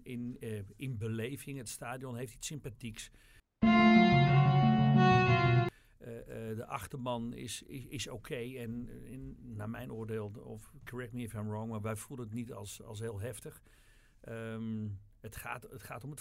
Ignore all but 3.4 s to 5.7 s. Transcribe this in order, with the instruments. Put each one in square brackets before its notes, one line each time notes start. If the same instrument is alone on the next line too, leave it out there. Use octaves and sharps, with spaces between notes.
[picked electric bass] A3 [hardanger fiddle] F4
[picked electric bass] A3
F#3
C#3
[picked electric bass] C#3 [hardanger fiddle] F#4
[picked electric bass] C#3
A3
C#3
[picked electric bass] F#3 [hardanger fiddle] F#4
[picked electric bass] B2
[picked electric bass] B2 [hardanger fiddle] F4
[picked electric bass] B2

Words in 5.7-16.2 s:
De achterban is, is, is oké. En in, naar mijn oordeel, of correct me if I'm wrong, maar wij voelen het niet als, als heel heftig. Ehm, het, gaat, het gaat om het